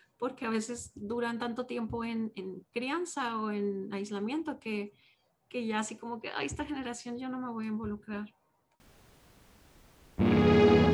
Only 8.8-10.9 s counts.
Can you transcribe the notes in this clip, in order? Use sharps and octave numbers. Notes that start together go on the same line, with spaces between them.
E2 G2 A#2 G#4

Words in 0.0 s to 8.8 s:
porque a veces duran tanto tiempo en, crianza o en aislamiento que, que ya así como que, a esta generación yo no me voy a involucrar.